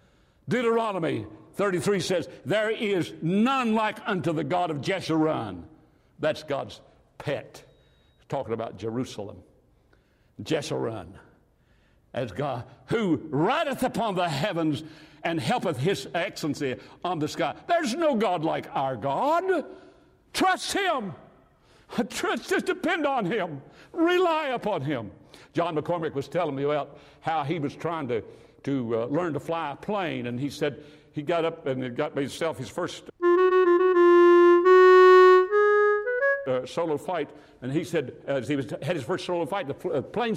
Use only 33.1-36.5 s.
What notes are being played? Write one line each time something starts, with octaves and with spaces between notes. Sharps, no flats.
F4
F#4
F#4
F4
F#4
F4
F#4
G#4
B4
C#5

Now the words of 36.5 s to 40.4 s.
uh, solo flight. And he said, as he was, had his first solo flight, the uh, plane